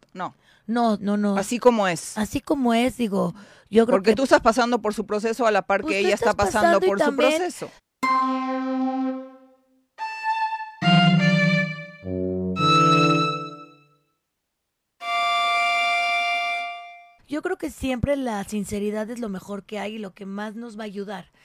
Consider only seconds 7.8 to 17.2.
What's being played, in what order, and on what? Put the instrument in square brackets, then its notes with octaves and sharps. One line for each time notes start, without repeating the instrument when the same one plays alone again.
[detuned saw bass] C4 [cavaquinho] C6
[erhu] A5
[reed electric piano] D#3 E3 F#3 [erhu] F5
[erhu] D5
[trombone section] F#2
[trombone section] D3 E3 [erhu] E6
[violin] F5 D6